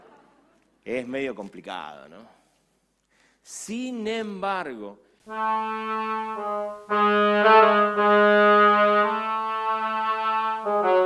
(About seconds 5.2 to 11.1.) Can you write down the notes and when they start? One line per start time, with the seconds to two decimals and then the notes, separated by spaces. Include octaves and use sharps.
5.30 A3
6.36 G#3
6.91 G#3
7.44 A3
7.61 G#3
7.97 G#3
9.04 A3
10.64 G#3
10.82 F#3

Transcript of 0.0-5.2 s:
Es medio complicado, ¿no? Sin embargo,